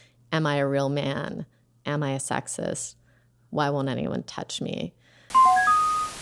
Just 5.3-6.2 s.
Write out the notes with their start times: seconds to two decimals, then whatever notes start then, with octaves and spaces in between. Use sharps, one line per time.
5.35 C6
5.45 F#5
5.56 G#6
5.67 D#6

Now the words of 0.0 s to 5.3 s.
am I a real man? Am I a sexist? Why won't anyone touch me?